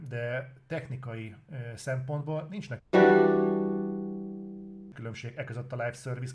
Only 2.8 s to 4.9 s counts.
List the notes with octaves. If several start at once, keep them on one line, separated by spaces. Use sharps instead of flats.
E3 G3 D4 F#4